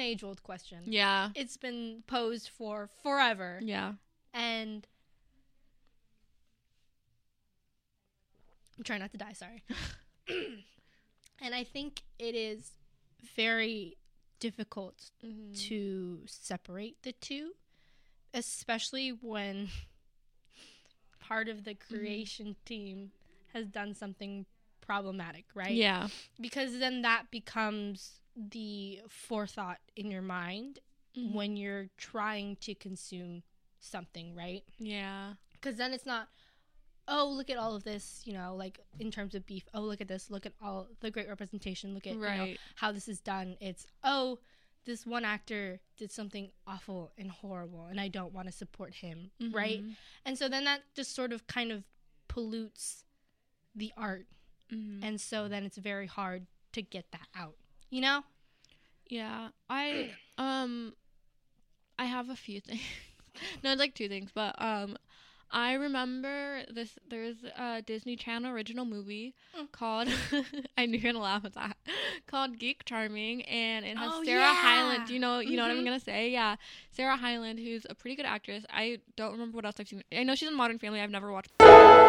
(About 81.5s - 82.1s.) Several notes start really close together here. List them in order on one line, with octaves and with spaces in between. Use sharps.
A4 B4 G#4 E5 A5